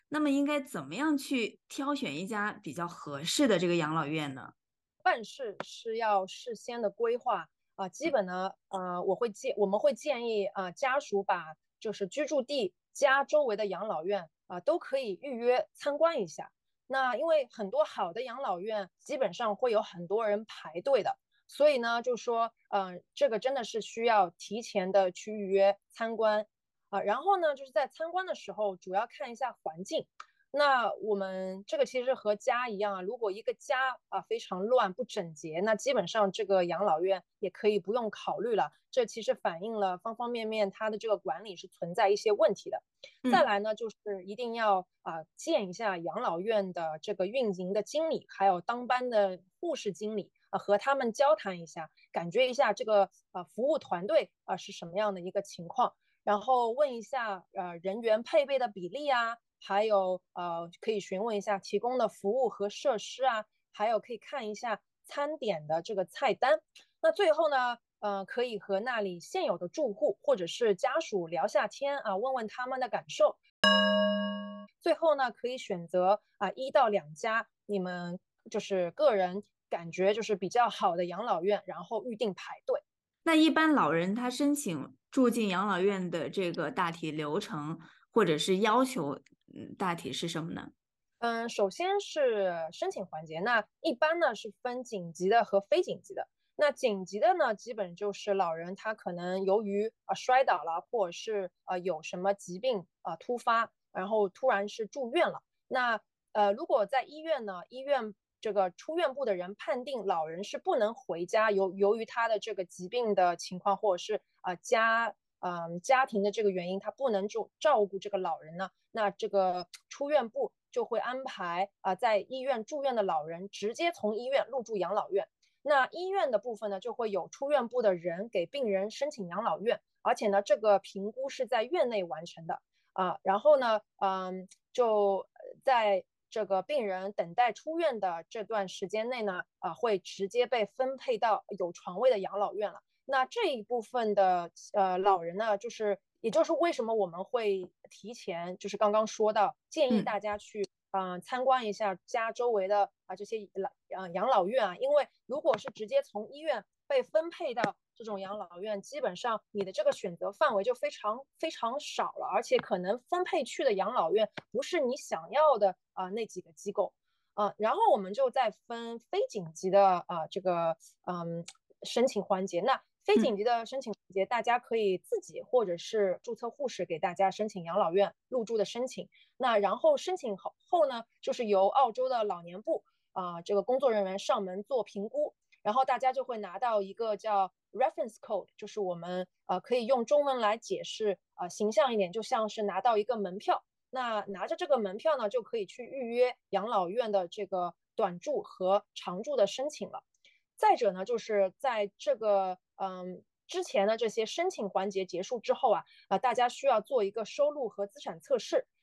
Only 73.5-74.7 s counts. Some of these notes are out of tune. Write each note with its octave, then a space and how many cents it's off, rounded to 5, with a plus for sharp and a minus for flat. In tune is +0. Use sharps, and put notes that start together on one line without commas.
G3 +40 D#5 +0 C#6 +0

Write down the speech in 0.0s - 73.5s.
那么应该怎么样去挑选一家比较合适的这个养老院呢？办事是要事先的规划啊，基本呢，呃，我会建我们会建议啊家属把就是居住地家周围的养老院啊都可以预约参观一下。那因为很多好的养老院基本上会有很多人排队的。所以呢，就说，嗯，这个真的是需要提前的去预约参观啊。然后呢，就是在参观的时候，主要看一下环境那我们这个其实和家一样啊，如果一个家啊非常乱不整洁，那基本上这个养老院也可以不用考虑了。这其实反映了方方面面它的这个管理是存在一些问题的。再来呢，就是一定要啊见一下养老院的这个运营的经理，还有当班的护士经理啊，和他们交谈一下，感觉一下这个啊服务团队啊是什么样的一个情况，然后问一下呃人员配备的比例啊。还有呃，可以询问一下提供的服务和设施啊，还有可以看一下餐点的这个菜单。那最后呢，呃，可以和那里现有的住户或者是家属聊下天啊，问问他们的感受。